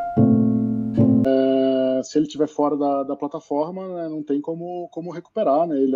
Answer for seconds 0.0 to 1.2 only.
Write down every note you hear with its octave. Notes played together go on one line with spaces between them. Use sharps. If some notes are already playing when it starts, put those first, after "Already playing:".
Already playing: F5
A#2 A3 C4
A#2 A3 C4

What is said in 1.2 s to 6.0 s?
se ele estiver fora da, da plataforma, né, não tem como, como recuperar, né, ele